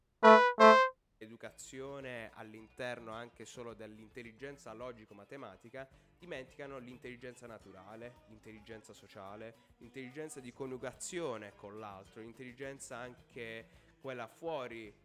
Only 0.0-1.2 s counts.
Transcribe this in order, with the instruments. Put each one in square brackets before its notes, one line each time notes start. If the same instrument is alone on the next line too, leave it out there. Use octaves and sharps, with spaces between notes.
[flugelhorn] A3 [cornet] B4
[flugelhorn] A3 [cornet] C5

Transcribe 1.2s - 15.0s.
educazione all'interno anche solo dell'intelligenza logico-matematica dimenticano l'intelligenza naturale, l'intelligenza sociale, l'intelligenza di coniugazione con l'altro, l'intelligenza anche quella fuori